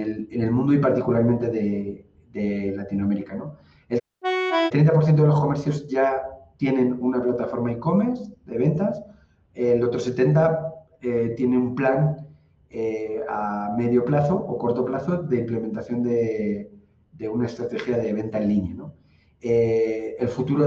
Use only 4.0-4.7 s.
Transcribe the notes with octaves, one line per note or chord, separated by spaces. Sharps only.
F#4
E4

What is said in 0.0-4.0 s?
el, mundo y particularmente de, Latinoamérica. ¿no? El